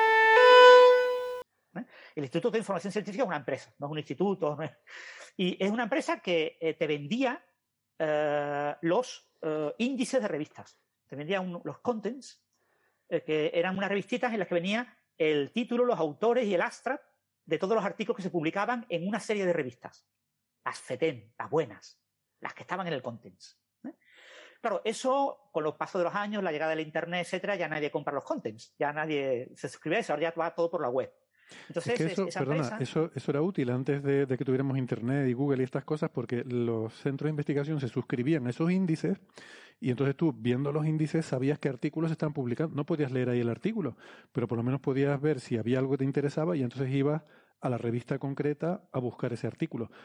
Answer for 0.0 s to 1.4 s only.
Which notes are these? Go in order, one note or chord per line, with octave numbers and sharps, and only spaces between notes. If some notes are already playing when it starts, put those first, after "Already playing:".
Already playing: A4
B4